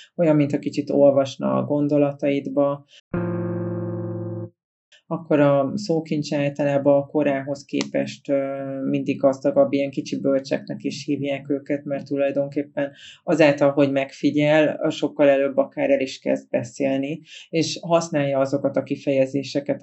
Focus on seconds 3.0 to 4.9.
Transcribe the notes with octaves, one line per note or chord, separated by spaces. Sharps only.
A2 F3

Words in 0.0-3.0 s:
olyan, mint a kicsit olvasna a gondolataidba,